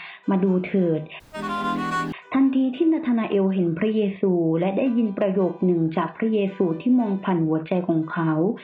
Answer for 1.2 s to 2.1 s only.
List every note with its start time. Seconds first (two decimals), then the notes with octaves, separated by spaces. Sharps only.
1.34 E3 G#3 B3 D4 D#4 G4
1.42 F#4
1.48 F4
1.62 F4
1.77 F#4
1.91 F#4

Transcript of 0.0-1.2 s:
มาดูเถิด